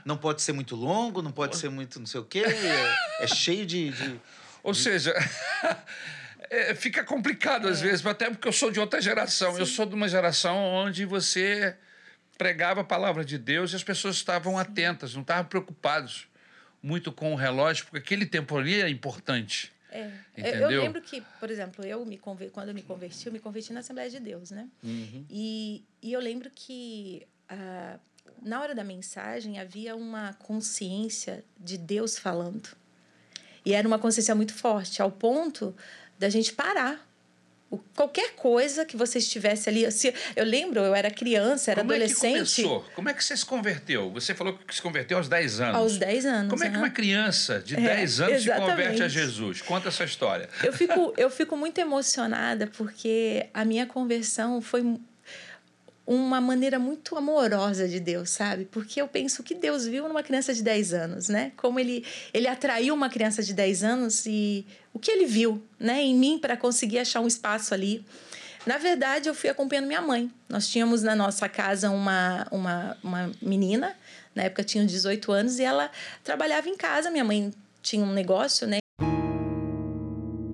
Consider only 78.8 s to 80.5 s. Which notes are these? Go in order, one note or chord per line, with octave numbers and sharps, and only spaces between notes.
D#2 A2 D#3 E4 G#5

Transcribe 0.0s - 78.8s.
Não pode ser muito longo, não pode ser muito não sei o quê. É, é cheio de, de- Ou seja, é, fica complicado às vezes, até porque eu sou de outra geração. Eu sou de uma geração onde você pregava a palavra de Deus e as pessoas estavam atentas, não estavam preocupados muito com o relógio, porque aquele tempo ali é importante. É. Eu-? Eu lembro que, por exemplo, eu me conver... quando eu me converti, eu me converti na Assembleia de Deus, né? Uhum. E, e eu lembro que ah, na hora da mensagem havia uma consciência de Deus falando. E era uma consciência muito forte, ao ponto da gente parar. Qualquer coisa que você estivesse ali. Se, eu lembro, eu era criança, era Como adolescente. é que começou? Como é que você se converteu? Você falou que se converteu aos 10 anos. Aos 10 anos. Como é que uma criança de É, 10 anos se converte a exatamente. Jesus? Conta essa história. Eu fico, eu fico muito emocionada porque a minha conversão foi uma maneira muito amorosa de Deus, sabe? Porque eu penso que Deus viu numa criança de 10 anos, né? Como ele, ele atraiu uma criança de 10 anos e o que ele viu, né, em mim para conseguir achar um espaço ali. Na verdade, eu fui acompanhando minha mãe. Nós tínhamos na nossa casa uma, uma, uma menina, na época tinha 18 anos, e ela trabalhava em casa. Minha mãe tinha um negócio, né?